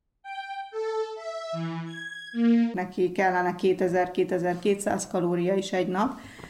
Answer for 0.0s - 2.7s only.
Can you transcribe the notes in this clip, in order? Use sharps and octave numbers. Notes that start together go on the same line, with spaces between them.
G5
A4
E5
E3
G#6
A#3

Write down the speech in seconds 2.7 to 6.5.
neki kellene 2000-2200 kalória is egy nap,